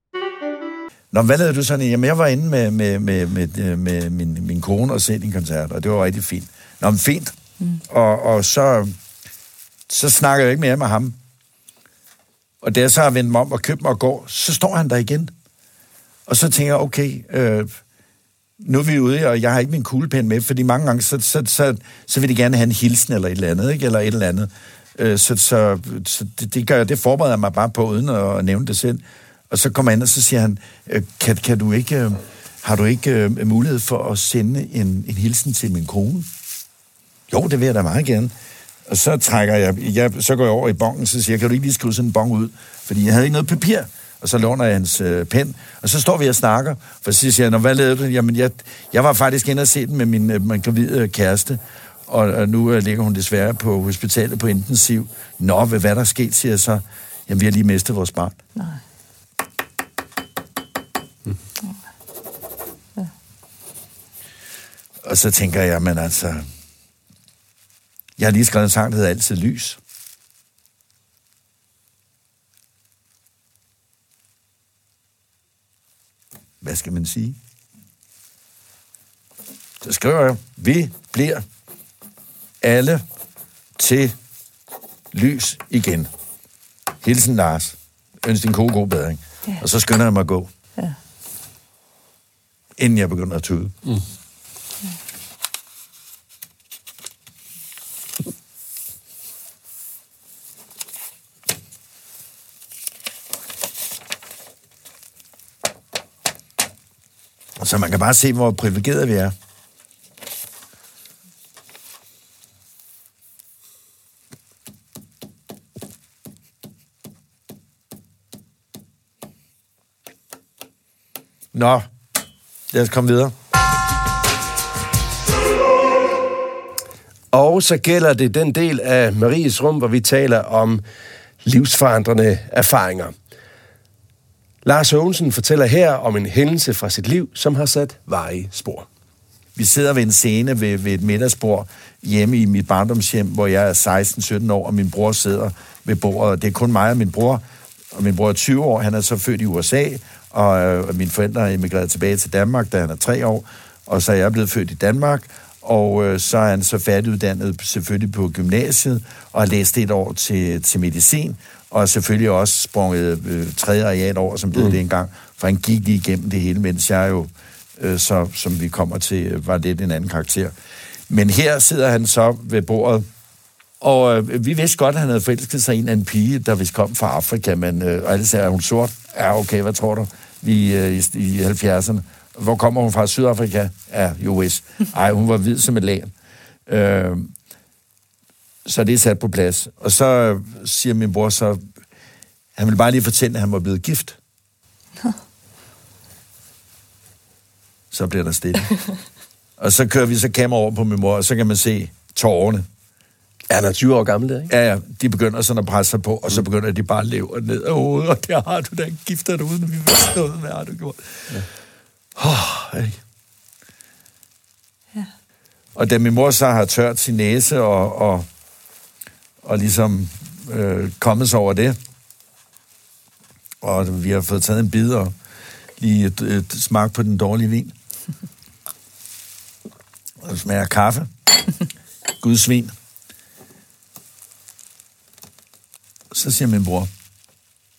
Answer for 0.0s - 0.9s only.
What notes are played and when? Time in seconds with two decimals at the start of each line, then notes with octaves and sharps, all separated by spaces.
0.14 F#4
0.22 G4
0.41 D4
0.61 E4